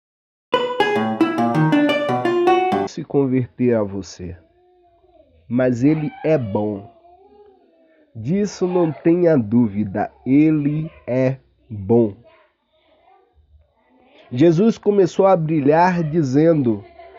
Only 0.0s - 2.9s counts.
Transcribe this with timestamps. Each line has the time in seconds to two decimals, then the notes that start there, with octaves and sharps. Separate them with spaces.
0.54 B4
0.80 G#4
0.95 A2
1.21 E4
1.38 A#2
1.55 D#3
1.72 D4
1.89 D5
2.09 B2
2.25 F4
2.47 F#4
2.72 G2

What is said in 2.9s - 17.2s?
se converter a você. Mas Ele é bom. Disso não tenha dúvida, Ele é bom. Jesus começou a brilhar dizendo: